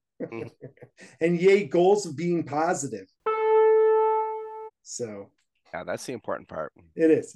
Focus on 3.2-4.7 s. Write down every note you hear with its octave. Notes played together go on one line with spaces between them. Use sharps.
A4